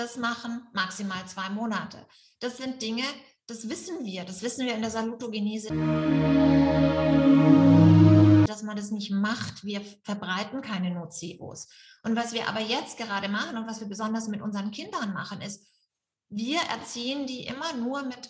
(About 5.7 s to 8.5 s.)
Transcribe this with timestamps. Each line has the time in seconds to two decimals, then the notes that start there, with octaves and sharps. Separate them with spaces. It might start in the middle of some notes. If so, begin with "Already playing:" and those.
Already playing: D#2 D#3 D#4
6.01 C#4
7.43 G#2 E3 D#4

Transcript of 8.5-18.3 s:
dass man das nicht macht. Wir verbreiten keine Nocebos. Und was wir aber jetzt gerade machen und was wir besonders mit unseren Kindern machen, ist, wir erziehen die immer nur mit